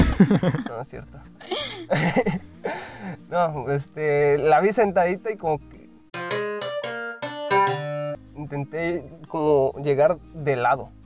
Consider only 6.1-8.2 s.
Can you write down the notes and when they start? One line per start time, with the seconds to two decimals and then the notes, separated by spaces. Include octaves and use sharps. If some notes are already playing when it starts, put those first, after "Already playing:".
6.14 F3
6.31 G#3
6.61 D5
6.84 A#3
7.22 D4
7.51 G3
7.67 D3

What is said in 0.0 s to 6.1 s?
no, es cierto. no, este, la vi sentadita y como que